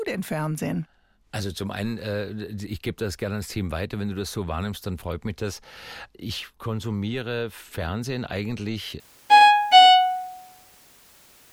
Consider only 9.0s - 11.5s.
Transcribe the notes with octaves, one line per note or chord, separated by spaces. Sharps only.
G#5
F#5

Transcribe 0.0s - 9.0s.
den Fernsehen? Also zum einen, äh, ich gebe das gerne ans Team weiter. Wenn du das so wahrnimmst, dann freut mich das. Ich konsumiere Fernsehen. Eigentlich